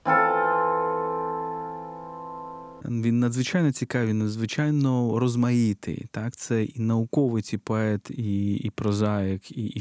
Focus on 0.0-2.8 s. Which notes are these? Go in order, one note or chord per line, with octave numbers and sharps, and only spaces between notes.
E3 C4 F4 A4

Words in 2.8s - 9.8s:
він надзвичайно цікавий, надзвичайно розмаїтий. Так? Це і науковець, і поет, і і прозаїк, і, і